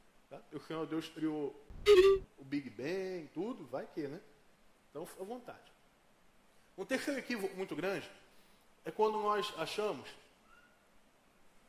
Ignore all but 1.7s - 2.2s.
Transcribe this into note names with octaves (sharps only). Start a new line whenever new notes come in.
G#4
F#4
G4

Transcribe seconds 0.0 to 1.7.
Tá? O Senhor Deus criou